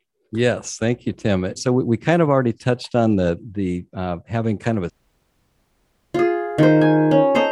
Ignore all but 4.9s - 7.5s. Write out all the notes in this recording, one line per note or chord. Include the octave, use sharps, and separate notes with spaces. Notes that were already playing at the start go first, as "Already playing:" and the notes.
F4 G#4
D#3 C5
G#5
C#4
A4 C5 D#5 A#5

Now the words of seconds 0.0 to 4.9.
Yes, thank you, Tim. So we, we kind of already touched on the the uh, having kind of a